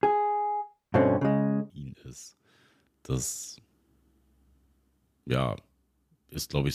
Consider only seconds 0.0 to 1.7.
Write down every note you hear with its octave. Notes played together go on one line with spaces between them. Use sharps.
G#4
G2 B2 D3 A3 C4 C#4
C#3 G#3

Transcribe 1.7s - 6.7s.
ihn ist. Das ja ist, glaube ich,